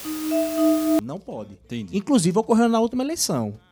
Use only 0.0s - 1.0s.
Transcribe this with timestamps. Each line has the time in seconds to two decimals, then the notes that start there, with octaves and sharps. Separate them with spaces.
0.05 D#4
0.31 E5
0.58 D#4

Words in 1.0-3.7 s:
Não pode. Entendi. Inclusive ocorreu na última eleição.